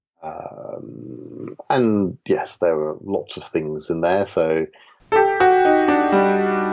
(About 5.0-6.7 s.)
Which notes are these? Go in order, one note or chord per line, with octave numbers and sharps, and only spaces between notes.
A4
G4
F#4
D#4
D4
G3